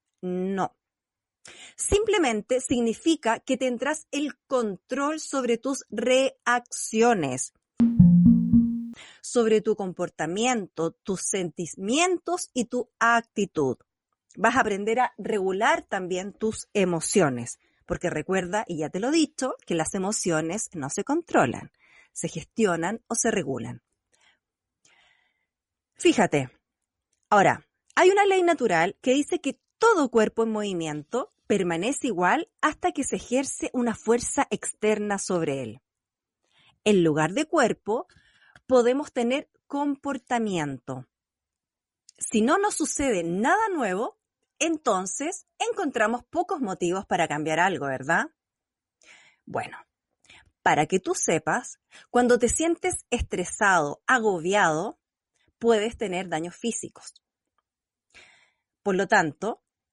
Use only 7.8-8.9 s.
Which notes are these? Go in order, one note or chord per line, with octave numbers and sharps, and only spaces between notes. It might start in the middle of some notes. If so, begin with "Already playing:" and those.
Already playing: A#3
F3
A#3
A#3